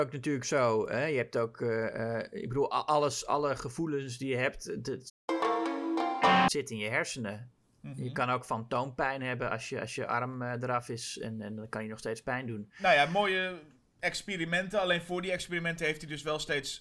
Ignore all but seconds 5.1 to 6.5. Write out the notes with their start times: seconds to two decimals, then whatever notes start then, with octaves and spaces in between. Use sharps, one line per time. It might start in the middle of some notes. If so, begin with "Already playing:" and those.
5.29 E4 C5
5.42 A3 A#3
5.66 C#4
5.97 C4 F4
6.23 F#3 A3 C4 D5 G5 B5